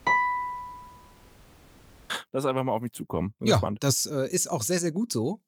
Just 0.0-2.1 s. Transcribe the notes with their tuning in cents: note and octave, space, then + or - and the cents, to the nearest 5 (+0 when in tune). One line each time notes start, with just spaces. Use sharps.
B5 +5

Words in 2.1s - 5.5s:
Lass einfach mal auf mich zukommen. Bin ja, gespannt. das äh, ist auch sehr, sehr gut so.